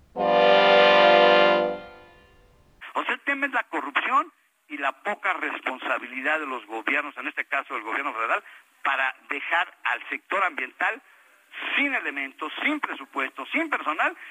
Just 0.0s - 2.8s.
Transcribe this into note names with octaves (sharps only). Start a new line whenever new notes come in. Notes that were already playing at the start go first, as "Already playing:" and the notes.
G2 F3 G3 B3 F4 D5